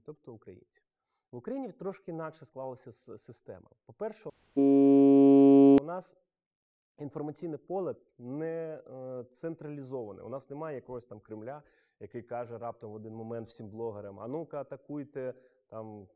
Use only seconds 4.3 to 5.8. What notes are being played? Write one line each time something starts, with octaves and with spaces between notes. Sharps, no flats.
C#3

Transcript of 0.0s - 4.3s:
тобто українців. В Україні трошки інакше склалася система. По-перше,